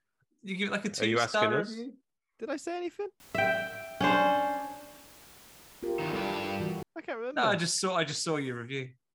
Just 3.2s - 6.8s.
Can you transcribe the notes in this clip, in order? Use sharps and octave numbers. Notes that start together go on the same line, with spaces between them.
E5 G5
C#4 D4 C5
F4 G4 A#4
E2 G2 D#3
G2 E4 G4 A4
E3 F#4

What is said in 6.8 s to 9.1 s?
I can't remember. No, I just saw I just saw your review.